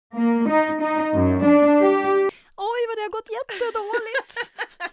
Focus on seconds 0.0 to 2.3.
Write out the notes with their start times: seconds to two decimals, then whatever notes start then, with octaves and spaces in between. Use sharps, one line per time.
0.17 A#3
0.50 D#4
0.81 D#4
1.14 F#2
1.44 D4
1.81 G4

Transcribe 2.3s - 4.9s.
Oj, vad det har gått jättedåligt!